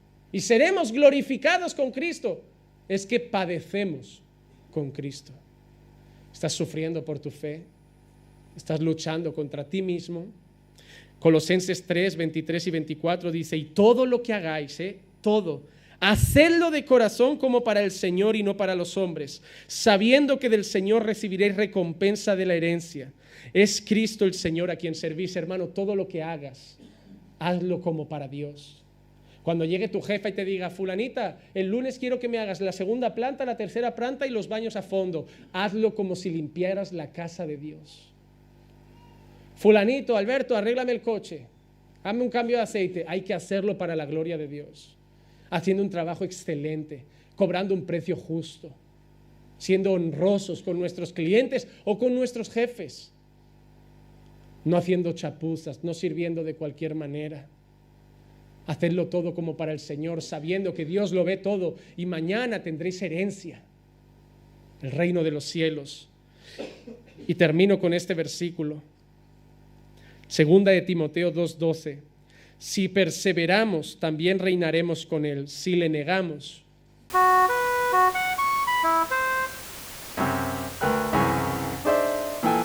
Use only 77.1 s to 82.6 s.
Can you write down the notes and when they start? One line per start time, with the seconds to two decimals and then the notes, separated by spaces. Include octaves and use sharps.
77.14 F#4
77.49 B4
77.93 F#4
78.15 F#5
78.38 C#6
78.67 B5
78.84 E4
79.11 C5
80.17 F#2 C3
80.81 D2 A#4 B4 G5 F#6
81.13 C2 F#2 C#3 E3 G#5
81.84 D4 D#4 G#4 C5 D5 E5
82.43 A#2 E3 A4 G5 G#5